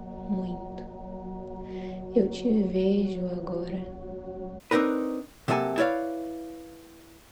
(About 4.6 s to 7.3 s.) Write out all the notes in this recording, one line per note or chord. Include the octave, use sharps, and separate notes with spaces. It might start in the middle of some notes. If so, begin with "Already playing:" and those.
C4 D4 D#4 A#4 B4
C3 F#3 A#3 A4 G#5
E4 B4 C#5 D5 F5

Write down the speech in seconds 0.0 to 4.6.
muito. Eu te vejo agora.